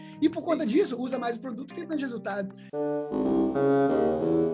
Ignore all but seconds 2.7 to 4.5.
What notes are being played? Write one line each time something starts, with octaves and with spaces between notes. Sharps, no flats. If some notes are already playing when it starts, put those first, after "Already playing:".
D3
G#1
C2
C#3
D#2
E2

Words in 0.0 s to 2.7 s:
E por conta disso, usa mais o produto e tem mais resultado.